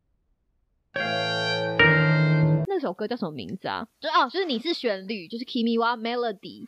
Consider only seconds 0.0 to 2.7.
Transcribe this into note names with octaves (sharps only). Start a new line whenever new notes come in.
A2 E3 A3 C#5 F5 G5
D#3 D4 A#4 C5